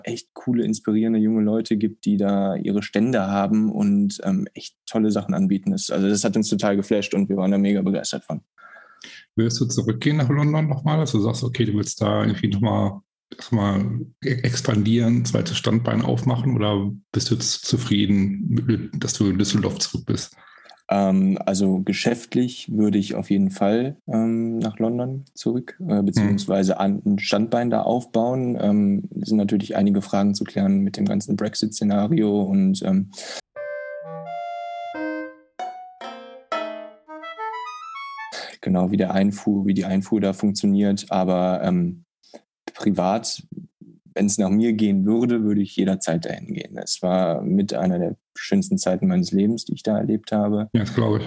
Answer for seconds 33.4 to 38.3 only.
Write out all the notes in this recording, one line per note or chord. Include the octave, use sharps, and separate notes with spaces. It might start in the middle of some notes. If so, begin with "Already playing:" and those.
C5 D5
E3
F5
D#4 C5
F#5
A#3 C4
A3 D#4 G#4 E5
D#4
E5
A4
B5
D#6
E6
C#6
A5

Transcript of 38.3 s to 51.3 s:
genau wie der Einfuhr, wie die Einfuhr da funktioniert. Aber ähm, privat wenn es nach mir gehen würde, würde ich jederzeit dahin gehen. Es war mit einer der schönsten Zeiten meines Lebens, die ich da erlebt habe. Ja, glaube ich.